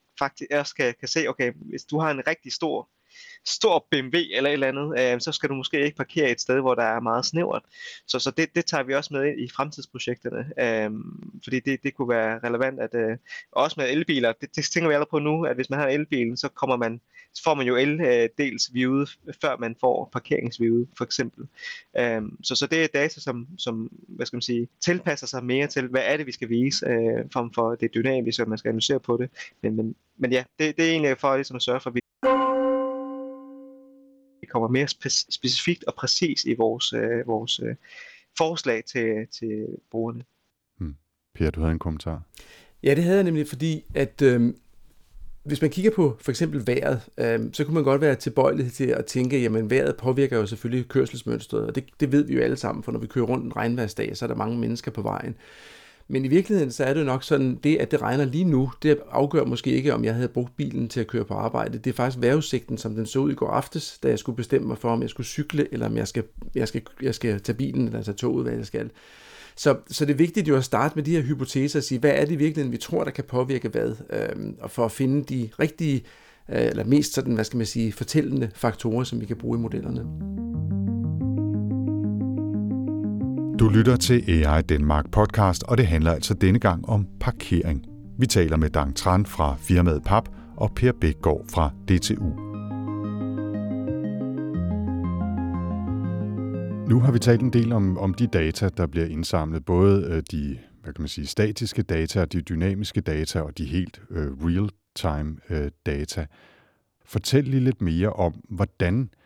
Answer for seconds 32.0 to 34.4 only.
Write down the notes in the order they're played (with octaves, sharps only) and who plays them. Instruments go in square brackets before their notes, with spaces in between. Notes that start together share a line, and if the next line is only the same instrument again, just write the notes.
[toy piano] C#4 C5 G5 C6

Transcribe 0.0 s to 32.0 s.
faktisk også kan, kan se, okay, hvis du har en rigtig stor stor BMW eller et eller andet, øh, så skal du måske ikke parkere et sted, hvor der er meget snævert. Så, så det, det tager vi også med ind i fremtidsprojekterne, øh, fordi det, det kunne være relevant, at øh, også med elbiler, det, det tænker vi allerede på nu, at hvis man har elbilen, så kommer man så får man jo el-dels øh, viewet, før man får parkeringsviewet, for eksempel. Øh, så, så det er data, som, som hvad skal man sige, tilpasser sig mere til, hvad er det, vi skal vise, øh, frem for det dynamiske, at man skal analysere på det. Men, men, men ja, det, det er egentlig for ligesom at sørge for, at vi